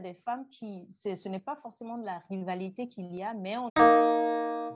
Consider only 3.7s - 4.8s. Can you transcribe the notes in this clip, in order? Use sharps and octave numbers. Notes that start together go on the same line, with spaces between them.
A#3 D#4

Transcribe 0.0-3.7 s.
des femmes qui, ce n'est pas forcément de la rivalité qu'il y a, mais on